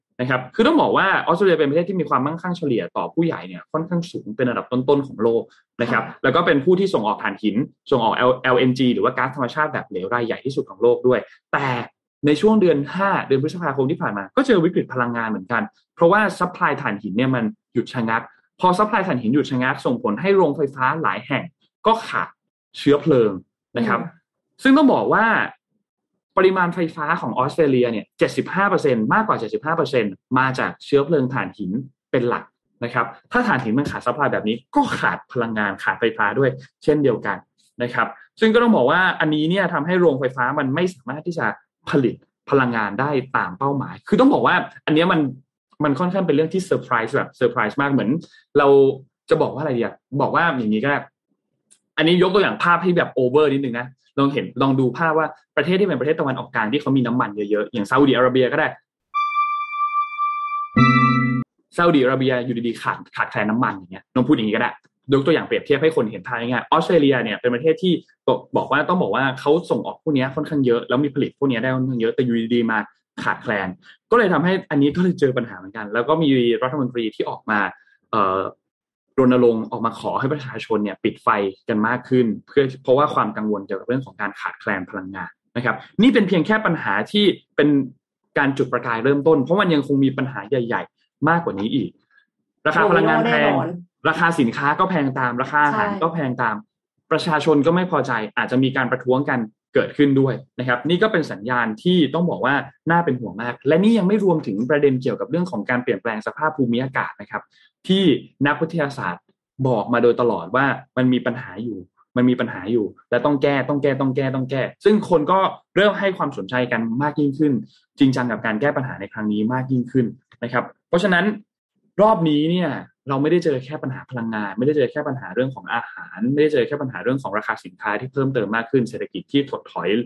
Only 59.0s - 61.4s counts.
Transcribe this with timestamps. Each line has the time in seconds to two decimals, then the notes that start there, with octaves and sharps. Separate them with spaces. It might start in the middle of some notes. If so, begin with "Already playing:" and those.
59.14 D6
60.76 C3 A#3 B3 D6 E6 B6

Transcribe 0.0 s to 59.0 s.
นะครับ คือต้องบอกว่าออสเตรเลียเป็นประเทศที่มีความมั่งคั่งเฉลี่ยต่อผู้ใหญ่เนี่ยค่อนข้างสูงเป็นระดับต้นๆของโลกนะครับ แล้วก็เป็นผู้ที่ส่งออกถ่านหินส่งออก LNG หรือว่าก๊าซธรรมชาติแบบเหลวรายใหญ่ที่สุดของโลกด้วย แต่ ในช่วงเดือน 5 เดือนพฤษภาคมที่ผ่านมา ก็เจอวิกฤตพลังงานเหมือนกัน เพราะว่าซัพพลายถ่านหินเนี่ยมันหยุดชะงักพอซัพพลายถ่านหินหยุดชะงักส่งผลให้โรงไฟฟ้าหลายแห่งก็ขาดเชื้อเพลิงนะครับซึ่งต้องบอกว่าปริมาณไฟฟ้าของออสเตรเลียเนี่ย 75%มากกว่า 75%มาจากเชื้อเพลิงถ่านหิน เป็นหลักนะครับ ถ้าถ่านหินมันขาดซัพพลายแบบนี้ ก็ขาดพลังงานขาดไฟฟ้าด้วยเช่นเดียวกันนะครับซึ่งก็ต้องบอกว่าอันนี้เนี่ยทำให้โรงไฟฟ้ามันไม่สามารถที่จะผลิตพลังงานได้ตามเป้าหมาย คือต้องบอกว่าอันนี้มันมันค่อนข้างเป็นเรื่องที่เซอร์ไพรส์แบบเซอร์ไพรส์มากเหมือนเราจะบอกว่าอะไรดีอะบอกว่าอย่างนี้ก็ได้อันนี้ยกตัวอย่างภาพให้แบบโอเวอร์นิดนึงนะลองเห็นลองดูภาพว่าประเทศที่เป็นประเทศตะวันออกกลางที่เขามีน้ำมันเยอะๆอย่างซาอุดิอาระเบียก็ได้